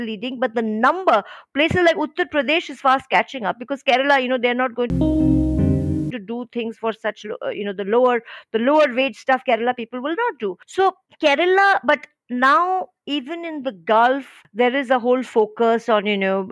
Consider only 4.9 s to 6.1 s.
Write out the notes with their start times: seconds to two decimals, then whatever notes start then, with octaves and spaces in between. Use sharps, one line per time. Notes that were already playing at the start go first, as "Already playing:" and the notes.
Already playing: C2 C3 F3 C4
5.01 D#4
5.20 C2 C3 F3 C4
5.58 F2 D3 G3 C4